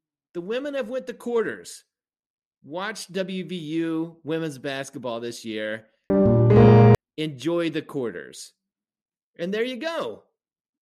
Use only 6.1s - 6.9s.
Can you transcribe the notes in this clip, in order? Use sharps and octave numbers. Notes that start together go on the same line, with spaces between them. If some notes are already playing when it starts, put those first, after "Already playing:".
Already playing: G3 D4
A#2
G#3
A#2 A#3